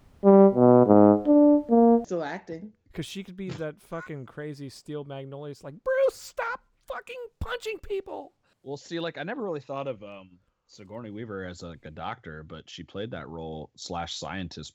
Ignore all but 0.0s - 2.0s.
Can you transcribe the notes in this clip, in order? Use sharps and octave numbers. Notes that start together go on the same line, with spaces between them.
G3
B2
G#2
D4
A#3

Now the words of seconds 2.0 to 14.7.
still acting. Because she could be that fucking crazy Steel Magnolias, like, Bruce, stop fucking punching people. Well, see, like, I never really thought of um, Sigourney Weaver as like a doctor, but she played that role slash scientist